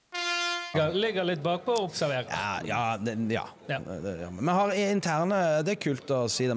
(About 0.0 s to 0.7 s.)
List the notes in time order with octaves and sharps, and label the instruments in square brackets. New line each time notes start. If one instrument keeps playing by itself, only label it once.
[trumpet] F4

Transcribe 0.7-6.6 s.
ligger, ligger litt bakpå og observerer. Ja, ja, det, ja. Ja. Det, ja. Vi har interne Det er kult å si det.